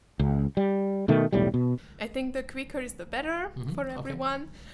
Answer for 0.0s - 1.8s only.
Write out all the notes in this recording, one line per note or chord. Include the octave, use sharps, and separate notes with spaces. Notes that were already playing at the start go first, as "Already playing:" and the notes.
C#2
G3
B2 D#3 A3
E1 B1 A2 G3
B2